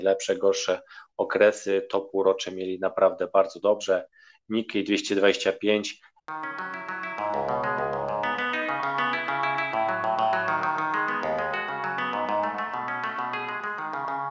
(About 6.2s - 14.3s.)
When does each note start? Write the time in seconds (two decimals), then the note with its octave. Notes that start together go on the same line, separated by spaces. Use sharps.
6.28 D#3
6.43 C#4
6.59 F#3
6.74 E4
6.89 F#3
7.03 E4
7.18 G#2
7.34 C#2
7.49 B2
7.64 G#3
7.78 C#2
7.93 G#2
8.08 G#2
8.23 B3
8.38 B3
8.53 D#4
8.69 C#3
8.83 C#3
8.98 B3
9.13 E4
9.28 C#3
9.43 E4
9.58 E4
9.73 A2
9.89 F#3
10.04 A2
10.19 A2
10.33 F#3
10.48 D#3
10.63 D#3
10.78 D#3
10.94 G#3
11.08 B3
11.23 D#2
11.39 G#3
11.54 F#4
11.68 C#3
11.84 F#3
11.98 B3
12.13 G#2
12.29 G#2
12.43 A3
12.58 A3
12.74 B2
12.88 C#4
13.04 A3
13.19 B2
13.33 G#4
13.49 G#3
13.64 G#3
13.78 D#3
13.93 C#3
14.08 C#3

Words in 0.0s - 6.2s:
lepsze, gorsze okresy. To półrocze mieli naprawdę bardzo dobrze. Nikkei 225